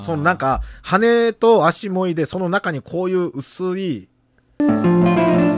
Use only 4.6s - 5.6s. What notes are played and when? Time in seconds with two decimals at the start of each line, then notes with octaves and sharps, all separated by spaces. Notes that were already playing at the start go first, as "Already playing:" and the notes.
Already playing: D4
4.69 A2
4.84 F3
5.01 A2 F4
5.16 F3 E4
5.28 D#4
5.33 A2
5.38 D4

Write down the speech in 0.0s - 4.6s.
そのなんか、羽と足もいで、その中にこういう薄い、